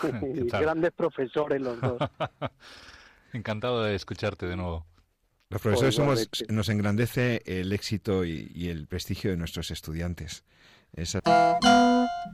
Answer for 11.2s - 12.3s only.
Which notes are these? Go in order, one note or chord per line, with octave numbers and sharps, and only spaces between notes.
E3 F5
B3 F5 F#5 C6